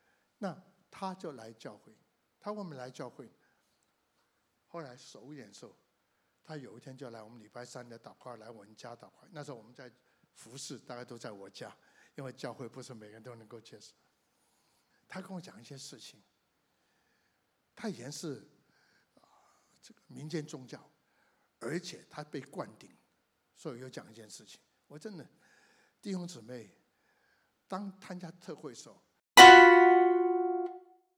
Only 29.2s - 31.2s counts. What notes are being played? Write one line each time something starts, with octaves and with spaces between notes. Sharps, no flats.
F4 F#4 F#5 B5